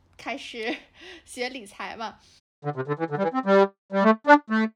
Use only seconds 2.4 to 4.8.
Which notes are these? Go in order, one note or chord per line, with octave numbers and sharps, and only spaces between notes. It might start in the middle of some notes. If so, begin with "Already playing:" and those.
D3
C3
D3
E3
D3
G3
E3
C4
G3
G3
A3
D4
A3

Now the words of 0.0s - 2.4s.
开始学理财嘛，